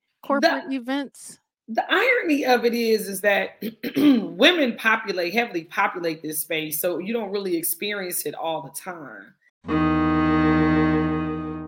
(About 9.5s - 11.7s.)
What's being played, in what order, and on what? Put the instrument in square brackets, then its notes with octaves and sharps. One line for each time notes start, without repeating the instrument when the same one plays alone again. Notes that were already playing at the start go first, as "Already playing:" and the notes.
[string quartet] E2 D#3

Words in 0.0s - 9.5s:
corporate the, events? The irony of it is, is that women populate heavily populate this space, so you don't really experience it all the time.